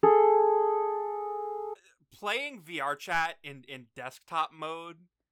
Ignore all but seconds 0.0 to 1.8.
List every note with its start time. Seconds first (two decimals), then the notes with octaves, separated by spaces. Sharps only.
0.03 G#4 A4